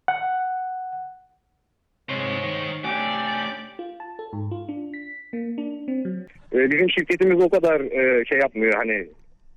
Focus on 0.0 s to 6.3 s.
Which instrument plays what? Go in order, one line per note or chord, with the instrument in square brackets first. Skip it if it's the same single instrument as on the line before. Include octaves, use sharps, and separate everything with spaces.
[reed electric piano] F#5
[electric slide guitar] C3 G#3 [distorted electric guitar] D#4 C5 [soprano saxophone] C#5
[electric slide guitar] D#3
[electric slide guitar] A3 C#4 D4 [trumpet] G4 [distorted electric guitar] D5 [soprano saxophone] G#5
[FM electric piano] F4
A5
A4
G#2
F4
D4
B6
A#3
D4
C4
F#3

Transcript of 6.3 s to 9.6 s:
e, bizim şirketimiz o kadar e, şey yapmıyor. Hani